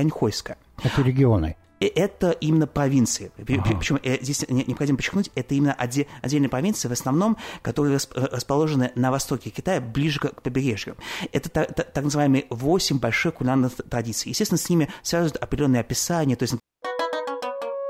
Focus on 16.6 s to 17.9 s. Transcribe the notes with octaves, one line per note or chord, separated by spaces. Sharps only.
F#4 B4
E4
D#4
C#4
B3 C#5
A#3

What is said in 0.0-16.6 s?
Аньхойская. Это регионы это именно провинции. Ага. Причем э, здесь необходимо подчеркнуть, это именно отдельные провинции, в основном, которые расположены на востоке Китая, ближе к побережью. Это так, называемые восемь больших кулинарных традиций. Естественно, с ними связывают определенные описания, то есть,